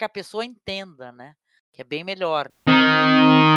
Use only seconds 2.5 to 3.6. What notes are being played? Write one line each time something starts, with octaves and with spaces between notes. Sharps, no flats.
D#3 C4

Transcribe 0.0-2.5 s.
a pessoa entenda, né? Que é bem melhor,